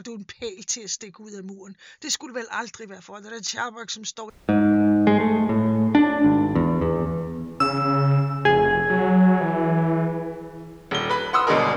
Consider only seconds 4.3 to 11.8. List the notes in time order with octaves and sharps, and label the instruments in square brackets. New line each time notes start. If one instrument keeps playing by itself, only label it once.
[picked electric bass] G#2
G#3
A3
A2
D4
G#1
E2
E2
[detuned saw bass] C#3 [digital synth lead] E6
[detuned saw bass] F1 [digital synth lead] G#4
[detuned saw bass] F#3
E3
[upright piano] D#1 G7
B4 B5
F#5 C6 D#6 E6
G1 B2 G#3 D4 G#4 A#4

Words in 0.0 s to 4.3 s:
du en pæl til at stikke ud af muren? Det skulle vel aldrig være for, at den Chabak, som står